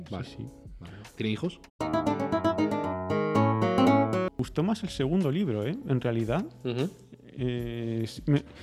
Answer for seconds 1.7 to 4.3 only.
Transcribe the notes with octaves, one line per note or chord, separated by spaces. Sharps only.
D#2 D#4
E4
D3 G3 D4
C#4
F#2 E4
E4
D#3 G#3 D#4
D4
F#2
D#3 G#3
A2 C#4
F#3 A#3
C4
A2 C#4
F#3